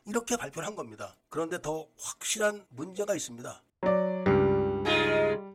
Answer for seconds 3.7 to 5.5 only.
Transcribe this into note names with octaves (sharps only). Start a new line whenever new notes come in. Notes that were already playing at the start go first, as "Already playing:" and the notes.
F#3 D5
C#2 G2 G3
G#3 D#4 F4